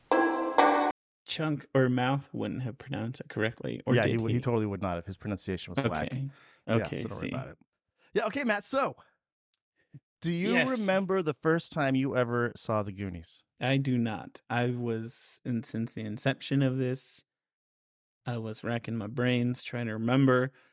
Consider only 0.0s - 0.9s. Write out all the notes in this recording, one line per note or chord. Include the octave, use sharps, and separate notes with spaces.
C4 E4
D4 F#4